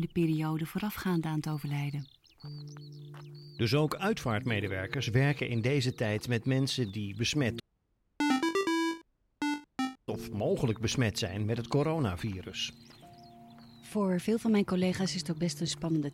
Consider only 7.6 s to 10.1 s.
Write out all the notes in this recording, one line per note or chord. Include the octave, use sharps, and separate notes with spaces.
D4
C4
E4
G4
E4
D4
C4